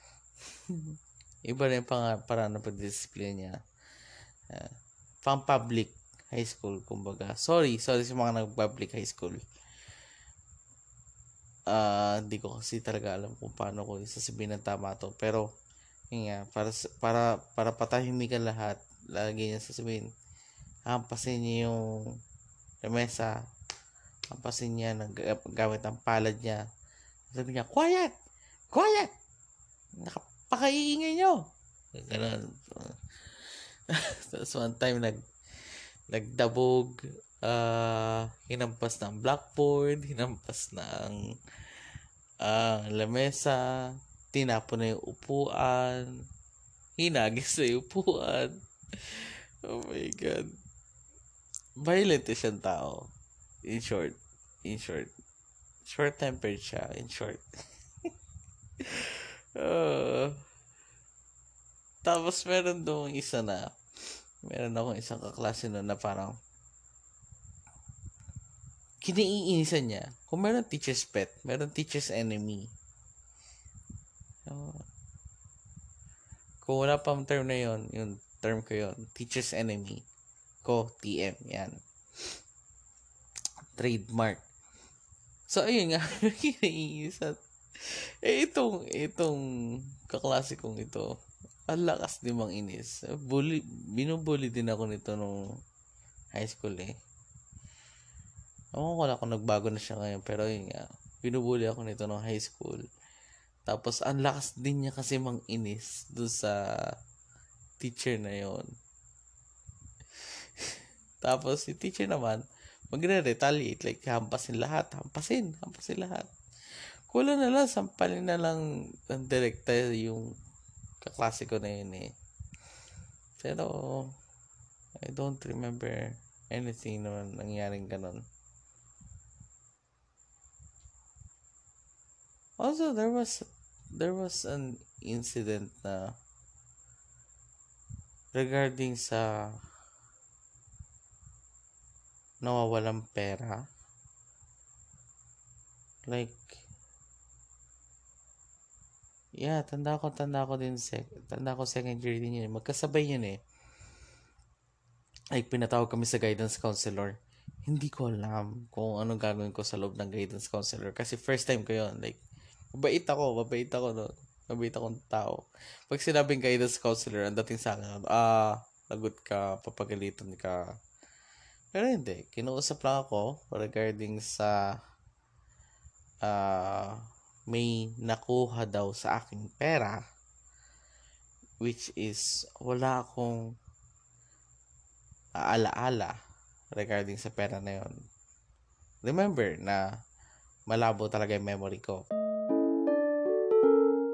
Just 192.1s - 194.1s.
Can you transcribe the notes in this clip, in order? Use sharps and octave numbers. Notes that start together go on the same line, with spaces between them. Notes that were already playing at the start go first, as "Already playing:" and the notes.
A3 D#5
C#4 E4 A4
D4 D5
F#4 A4
A4
C#4 A#4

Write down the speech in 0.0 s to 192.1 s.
Iba rin pang para na pagdisiplina niya. Uh, pang public high school, kumbaga. Sorry, sorry sa mga nag-public high school uh, hindi ko kasi talaga alam kung paano ko isasabihin ng tama to. Pero, yun nga, para, para, para patahimikan lahat, lagi niya sasabihin, hampasin niya yung lamesa, hampasin niya ng gamit ang palad niya. Sabi niya, quiet! Quiet! Nakapakaiingay niyo! Ganun. Tapos one time, nag, nagdabog, uh, hinampas ng blackboard, hinampas ng uh, lamesa, tinapon na yung upuan, hinagis na yung upuan. Oh my God. Violent siyang tao. In short. In short. Short-tempered siya. In short. uh, tapos meron doon isa na meron akong isang kaklase noon na parang kiniinisan niya. Kung meron teacher's pet, meron teacher's enemy. So, kung wala pang term na yon yung term ko yon teacher's enemy. Ko, TM, yan. Trademark. So, ayun nga, kiniinisan. Eh, itong, itong kaklase kong ito, ang lakas din mang inis. Bully, binubully din ako nito nung high school eh. Ewan ko lang kung nagbago na siya ngayon. Pero yun nga, binubuli ako nito nung high school. Tapos, ang lakas din niya kasi mang inis doon sa teacher na yon Tapos, si teacher naman, magre-retaliate. Like, hampasin lahat. Hampasin. Hampasin lahat. Kula na lang, sampalin na lang ng director yung kaklase ko na yun eh. Pero, I don't remember anything na nangyaring ganon. Also, there was there was an incident na regarding sa nawawalang pera. Like, yeah, tanda ko, tanda ko din, sec, tanda ko second year din yun. Magkasabay yun eh. Like, pinatawag kami sa guidance counselor. Hindi ko alam kung anong gagawin ko sa loob ng guidance counselor. Kasi first time ko yun. Like, mabait ako, mabait ako no. Mabait akong tao. Pag sinabing guidance counselor, ang dating sa akin, ah, lagot ka, papagalitan ka. Pero hindi, kinuusap lang ako regarding sa uh, may nakuha daw sa aking pera which is wala akong aala-ala regarding sa pera na yon. Remember na malabo talaga yung memory ko.